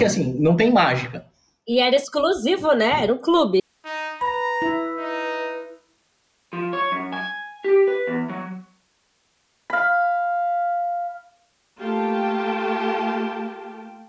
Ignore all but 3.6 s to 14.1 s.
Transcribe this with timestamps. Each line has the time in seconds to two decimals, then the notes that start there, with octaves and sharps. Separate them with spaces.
3.85 D#4
4.21 B4 A#5 B5
4.62 E4
4.99 D#4
6.53 F3
6.73 C#5
6.92 F#2
7.12 G#5
7.64 G4
7.88 B4
8.07 E2
8.29 F#3
9.70 F5 B5
11.78 A3 A#3 F4 G4 G5 A5